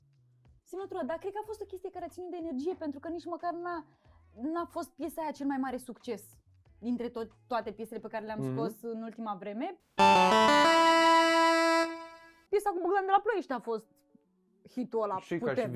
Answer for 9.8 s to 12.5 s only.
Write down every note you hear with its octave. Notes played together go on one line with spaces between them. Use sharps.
G3 A5
F#3
A3 B5
D4
E4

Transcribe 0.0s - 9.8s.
semnătura, dar cred că a fost o chestie care a ținut de energie, pentru că nici măcar n-a, n-a fost piesa aia cel mai mare succes dintre tot, toate piesele pe care le-am Mhm. scos în ultima vreme.